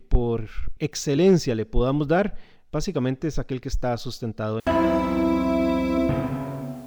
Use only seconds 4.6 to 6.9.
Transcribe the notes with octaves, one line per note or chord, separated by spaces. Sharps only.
B1 E2 C4 E4 E5 B5
C#3 B3 C4